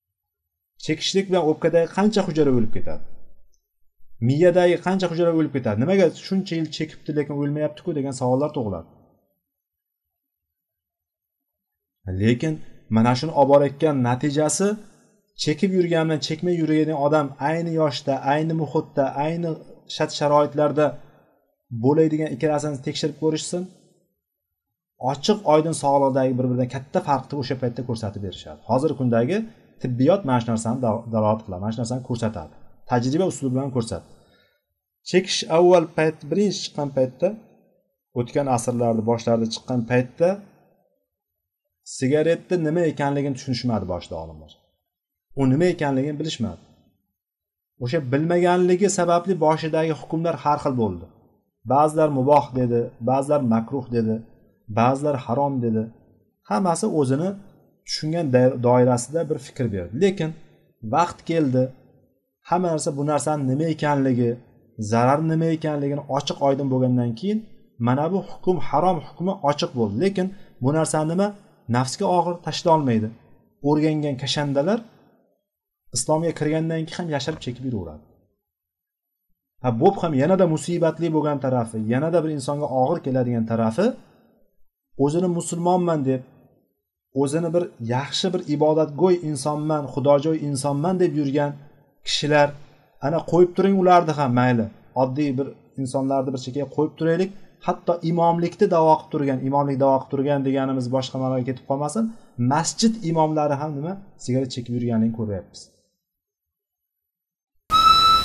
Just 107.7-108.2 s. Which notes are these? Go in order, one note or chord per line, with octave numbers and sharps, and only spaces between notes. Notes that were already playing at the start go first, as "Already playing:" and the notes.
E6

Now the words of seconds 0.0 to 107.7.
chekishlik bilan o'pkadagi qancha hujayra o'lib ketadi? Miyadagi qancha hujayra o'lib ketadi? Nimaga shuncha yil chekibdi lekin o'lmayaptiku degan savollar tug'iladi. Lekin mana shuni olib borayotgan natijasi chekib yurgan bilan chekmay yurgan odam ayni yoshda ayni muhitda ayni shart sharoitlarda bo'laydigan ikkalasini tekshirib ko'rishsin ochiq oydin sog'liqdagi bir biridan katta farqni o'sha paytda ko'rsatib berishadi. Hozirgi kundagi tibbiyot mana shu narsani dalolat qiladi mana shu narsani ko'rsatadi. Tajriba usuli bilan ko'rsatdi chekish avval payt birinchi chiqqan paytda o'tgan asrlarni boshlarida chiqqan paytda sigaretni nima ekanligini tushunishmadi boshida olimlar. U nima ekanligini bilishmadi. O'sha bilmaganligi sababli boshidagi hukmlar har xil bo'ldi. Ba'zilar muboh dedi ba'zilar makruh dedi ba'zilar harom dedi. Hammasi o'zini tushungan doirasida bir fikr berdi. Lekin vaqt keldi hamma narsa bu narsani nima ekanligi zarar nima ekanligini ochiq oydin bo'lgandan keyin mana bu hukm harom hukmi ochiq bo'ldi. Lekin bu narsani nima? Nafsga og'ir tashlolmaydi o'rgangan kashandalar islomga kirgandan keyin ham yashirib chekib yuraveradi. Ha bo'p ham yanada musibatli bo'lgan tarafi yanada bir insonga og'ir keladigan tarafi o'zini musulmonman deb o'zini bir yaxshi bir ibodatgo'y insonman xudojo'y insonman deb yurgan kishilar ana qo'yib turing ularni ham mayli. Oddiy bir insonlarni bir chekkaga qo'yib turaylik. Hatto imomlikni davo qilib turgan imomlik davo qilib turgan deganimiz boshqa ma'noga ketib qolmasin. Masjid imomlari ham nima? Sigaret chekib yurganligini ko'ryapmiz.